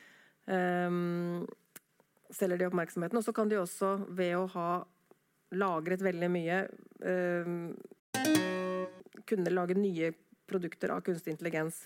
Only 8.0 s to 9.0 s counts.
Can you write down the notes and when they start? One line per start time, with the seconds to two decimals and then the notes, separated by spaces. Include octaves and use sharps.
8.14 C4
8.25 D#4
8.35 F#3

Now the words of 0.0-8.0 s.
Um, selger de oppmerksomheten. Og så kan de også, ved å ha lagret veldig mye, um,